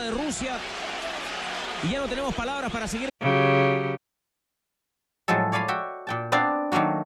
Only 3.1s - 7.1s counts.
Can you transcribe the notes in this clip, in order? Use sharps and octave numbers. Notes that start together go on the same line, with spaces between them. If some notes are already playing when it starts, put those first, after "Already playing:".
C#3 F#3 G4
A2 F3 F#3 G#3 A4
C#5 D5 F5 G#5 B5
F#4 E5 G5
A#2 G5 A5
B3 C4 D4 D5 F5 A#5
D#3 F#3 A3 A#3 F#4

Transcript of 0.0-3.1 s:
de Rusia. Y ya no tenemos palabras para seguir